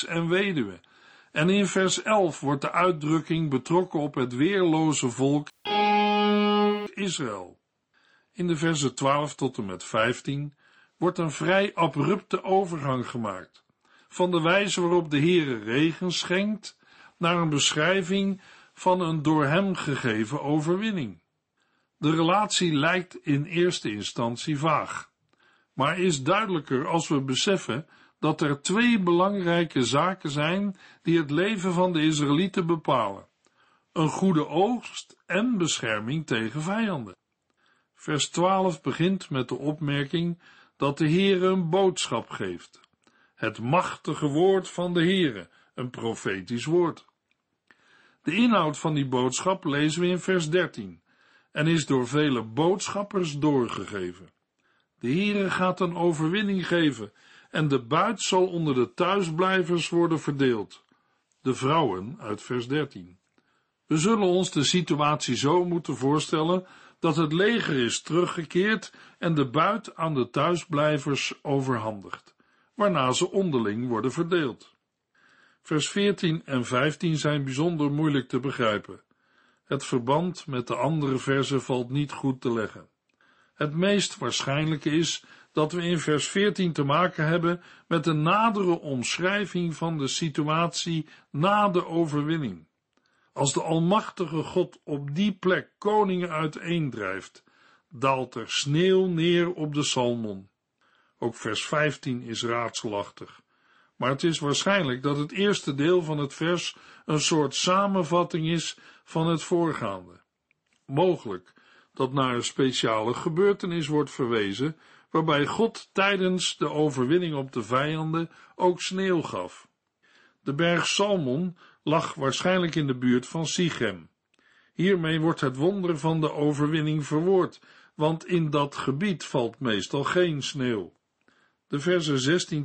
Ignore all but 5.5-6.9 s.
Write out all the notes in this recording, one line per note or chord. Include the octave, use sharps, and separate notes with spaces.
G#3 G#4